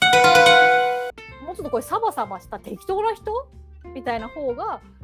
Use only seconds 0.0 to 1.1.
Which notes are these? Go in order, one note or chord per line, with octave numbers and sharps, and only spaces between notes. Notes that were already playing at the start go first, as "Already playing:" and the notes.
F#5
B4
F4
B4
F#5